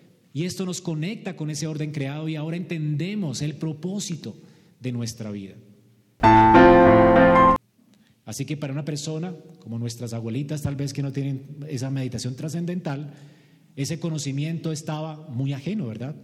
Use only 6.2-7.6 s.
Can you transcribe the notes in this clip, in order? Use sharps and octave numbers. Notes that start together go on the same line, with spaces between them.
A2 A5
F3 C4 F4
A2
F3 C4 F4
C6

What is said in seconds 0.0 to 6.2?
Y esto nos conecta con ese orden creado y ahora entendemos el propósito de nuestra vida.